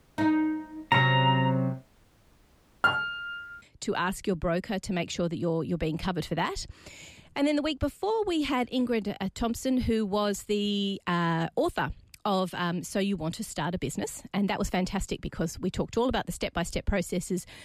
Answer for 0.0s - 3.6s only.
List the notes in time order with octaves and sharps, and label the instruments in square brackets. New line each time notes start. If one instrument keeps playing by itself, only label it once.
[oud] D#4
[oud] C3 F#3 C#4 [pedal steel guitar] A#5
[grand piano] F6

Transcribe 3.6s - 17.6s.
to ask your broker to make sure that you're you're being covered for that. And then the week before, we had Ingrid uh, Thompson, who was the uh, author of um, So You Want to Start a Business. And that was fantastic because we talked all about the step by step processes